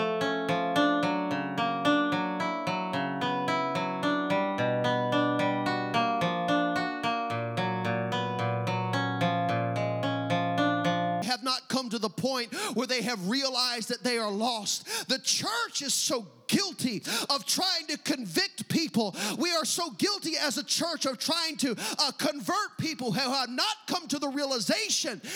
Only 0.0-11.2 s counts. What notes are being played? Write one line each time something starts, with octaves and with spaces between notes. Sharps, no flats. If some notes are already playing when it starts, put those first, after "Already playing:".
Already playing: F3 A3
C#4
F3
D4
F#3
C#3
A#3
D4
F#3
E4
F#3
C#3
B3
E4
F#3
D4
G3
B2
B3
D4
G3
F#4
A#3
F3
D4
F#4
A#3
A#2
F#3
A#2
B3
A#2
F#3
C#4
F3
A#2
G#3
C#4
F3
D4
F3